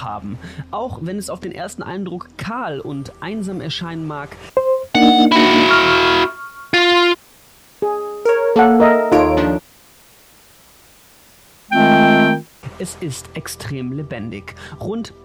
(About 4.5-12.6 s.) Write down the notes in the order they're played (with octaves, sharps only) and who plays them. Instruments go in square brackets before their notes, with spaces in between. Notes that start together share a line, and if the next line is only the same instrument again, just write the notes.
[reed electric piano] C5
[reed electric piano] A#3 D4 D#4 [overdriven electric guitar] F#5
[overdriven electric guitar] E4 F#4
[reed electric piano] C#6 F6
[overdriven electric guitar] F4
[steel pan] G#4
[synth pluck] A#4 C#5
[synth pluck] A#3 [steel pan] A4 F#5
[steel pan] A#4 D#5 E5
[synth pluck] D#2 C#5 D7 [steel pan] D#4 F4 A4
[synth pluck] F3 D4
[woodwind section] D#3 G#3 A3 C4 F4 G5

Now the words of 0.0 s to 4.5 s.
haben. Auch wenn es auf den ersten Eindruck kahl und einsam erscheinen mag,